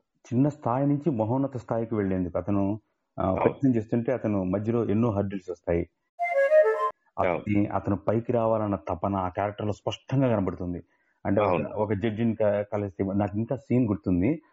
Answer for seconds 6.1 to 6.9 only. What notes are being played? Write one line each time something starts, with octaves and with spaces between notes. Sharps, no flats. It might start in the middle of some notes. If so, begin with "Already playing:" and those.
F5
C#5
D#5
A4
C6